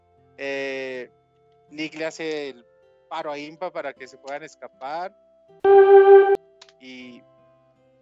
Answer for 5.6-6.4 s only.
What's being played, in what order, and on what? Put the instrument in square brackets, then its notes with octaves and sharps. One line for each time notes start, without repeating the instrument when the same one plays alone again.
[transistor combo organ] G4